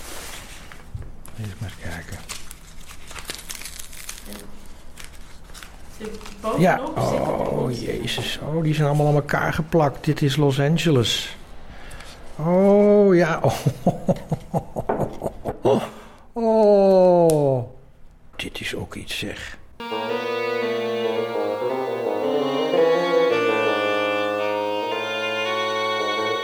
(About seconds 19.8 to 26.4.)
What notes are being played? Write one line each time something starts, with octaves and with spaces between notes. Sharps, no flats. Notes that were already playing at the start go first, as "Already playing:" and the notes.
Already playing: A#3
A2
A#2 B3
A3
A2
A#2 A#3
G#2
B2
C3 B3
A#2
G#2
D3 C4
D3
C#3
D#3
F3
E3 C#4
F3
E3
A#2 D4
A2
G#2
D#4
A#2
A2 F4
F#4
G#2
A2
A#2